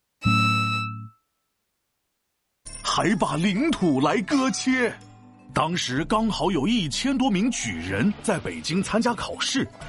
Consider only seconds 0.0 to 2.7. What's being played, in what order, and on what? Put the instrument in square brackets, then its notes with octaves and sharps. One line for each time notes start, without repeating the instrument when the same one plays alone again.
[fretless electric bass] A2 F#3 A3 C#4 [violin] E6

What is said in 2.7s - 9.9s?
还把领土来割切。当时刚好有一千多名举人在北京参加考试，